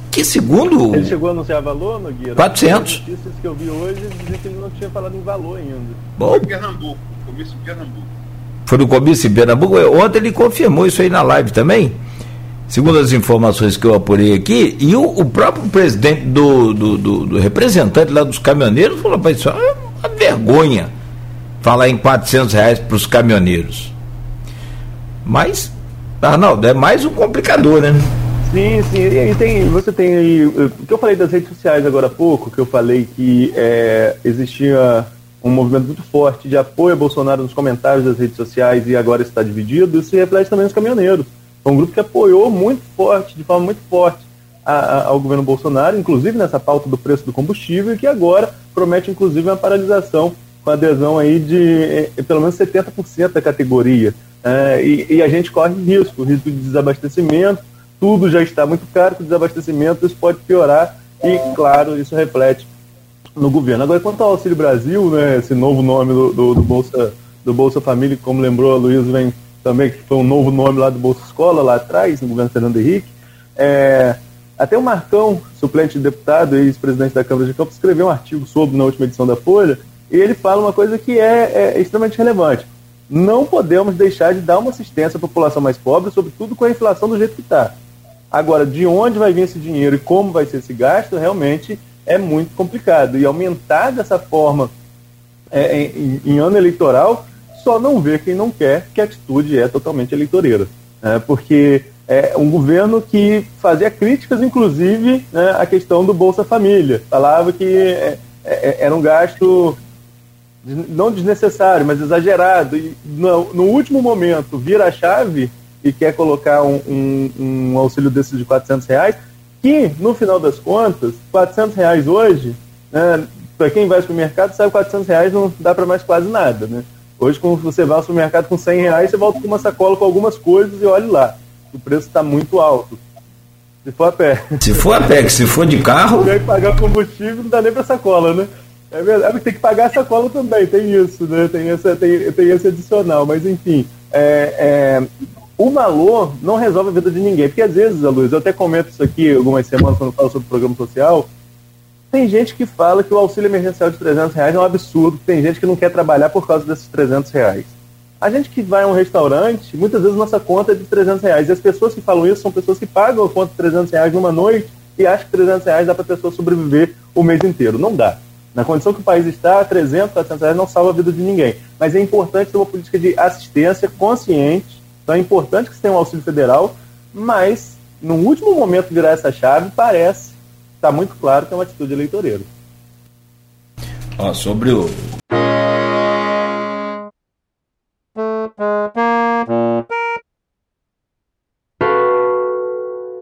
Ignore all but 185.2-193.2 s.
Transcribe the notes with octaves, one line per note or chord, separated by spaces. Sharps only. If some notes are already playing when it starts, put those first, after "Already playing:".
A#2 G#3 C#4 D#5
A3
G#3
A#3
A#2
A#4
F#4 A4 B4 F5 G5 C#6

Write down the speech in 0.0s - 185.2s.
Que segundo. Ele chegou a anunciar valor, Nogueira? 400. As notícias que eu vi hoje dizem que ele não tinha falado em valor ainda. Bom, Foi em Pernambuco, comício em Pernambuco. foi no comício em Pernambuco. Ontem ele confirmou isso aí na live também. Segundo as informações que eu apurei aqui, e o, o próprio presidente do, do, do- do representante lá dos caminhoneiros falou: "Pai, isso é uma vergonha falar em 400 reais para os caminhoneiros. Mas, Arnaldo, é mais um complicador, né? Sim, sim. E tem, você tem aí. O que eu falei das redes sociais agora há pouco, que eu falei que é, existia um movimento muito forte de apoio a Bolsonaro nos comentários das redes sociais e agora está dividido, isso se reflete também nos caminhoneiros. Foi um grupo que apoiou muito forte, de forma muito forte, a- a- ao governo Bolsonaro, inclusive nessa pauta do preço do combustível, e que agora promete, inclusive, uma paralisação com adesão aí de eh, pelo menos 70% da categoria. É, e, e a gente corre risco, risco de desabastecimento, tudo já está muito caro, com desabastecimento isso pode piorar e, claro, isso reflete no governo. Agora, quanto ao Auxílio Brasil, né, esse novo nome do, do, do Bolsa, do Bolsa Família, como lembrou a Luiz, vem também, que foi um novo nome lá do Bolsa Escola, lá atrás, no governo Fernando Henrique, é, até o Marcão, suplente de deputado e ex-presidente da Câmara de Campos, escreveu um artigo sobre na última edição da Folha, e ele fala uma coisa que é, é extremamente relevante. Não podemos deixar de dar uma assistência à população mais pobre, sobretudo com a inflação do jeito que está. Agora, de onde vai vir esse dinheiro e como vai ser esse gasto, realmente é muito complicado. E aumentar dessa forma é, em, em ano eleitoral, só não vê quem não quer que a atitude é totalmente eleitoreira. né? porque é um governo que fazia críticas, inclusive, né, à questão do Bolsa Família. Falava que é, é, era um gasto não desnecessário, mas exagerado. E no, no último momento vira a chave e quer colocar um, um, um auxílio desses de 400 reais, que no final das contas, 400 reais hoje, né, para quem vai ao supermercado, sabe 400 reais não dá para mais quase nada. Né? Hoje, quando você vai ao supermercado com 100 reais, você volta com uma sacola com algumas coisas e olhe lá. O preço está muito alto. Se for a pé. Se for a pé, que se for de carro, E aí pagar combustível não dá nem pra sacola, né? É verdade, mas tem que pagar a sacola também, tem isso, né? Tem, essa, tem, tem esse adicional, mas enfim. É, é, o valor não resolve a vida de ninguém, porque às vezes, Luiz, eu até comento isso aqui algumas semanas quando falo sobre o programa social, tem gente que fala que o auxílio emergencial de 300 reais é um absurdo, tem gente que não quer trabalhar por causa desses 300 reais. A gente que vai a um restaurante, muitas vezes nossa conta é de 300 reais. E as pessoas que falam isso são pessoas que pagam a conta de 300 reais numa noite e acham que 300 reais dá para a pessoa sobreviver o mês inteiro. Não dá. Na condição que o país está, 300, 400 reais não salva a vida de ninguém. Mas é importante ter uma política de assistência consciente. Então é importante que você tenha um auxílio federal, mas no último momento virar essa chave, parece, está muito claro que é uma atitude eleitoreira. Sobre o.